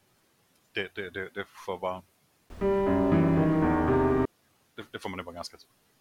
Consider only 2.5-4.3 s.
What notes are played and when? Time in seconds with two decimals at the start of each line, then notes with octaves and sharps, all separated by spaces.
2.61 G3
2.87 F#2
3.12 E3
3.37 D#3
3.62 E2
3.88 C3